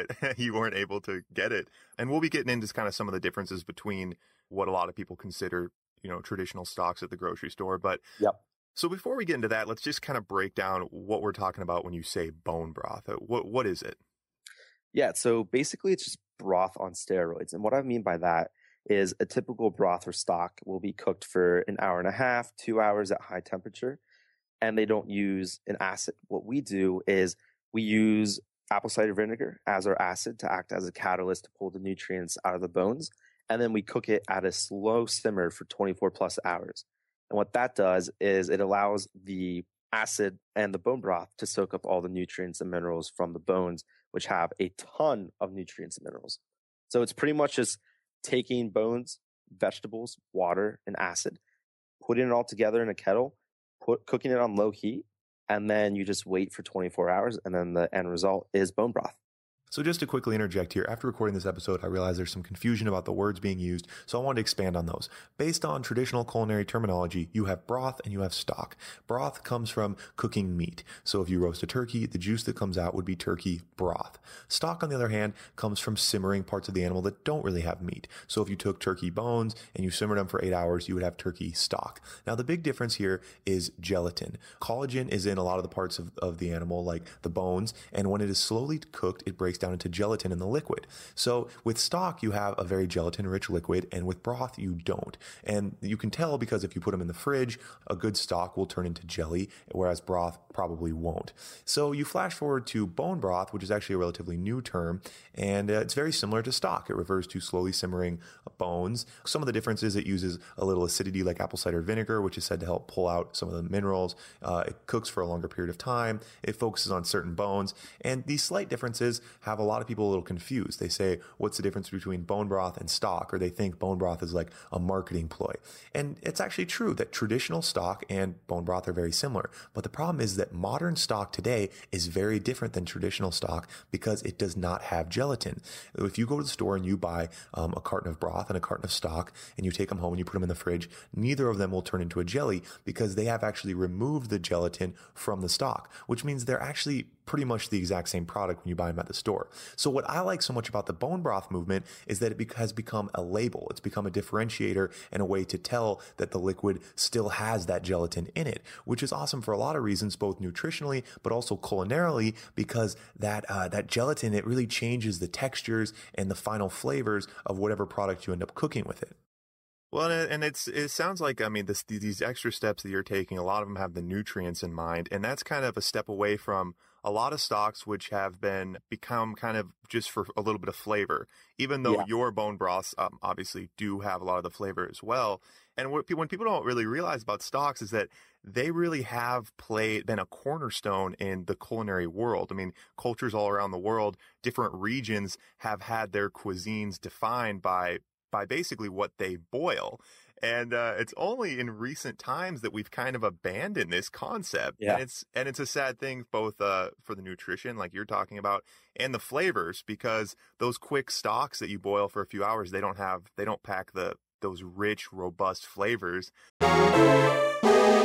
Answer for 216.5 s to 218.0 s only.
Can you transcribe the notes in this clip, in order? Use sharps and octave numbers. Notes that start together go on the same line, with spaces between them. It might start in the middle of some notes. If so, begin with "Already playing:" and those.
E2 F#3 G#4 F5 A#5 C#6
C#3 E4 A4 C5 E5
D5
A3 B3 G4 G#4 D#5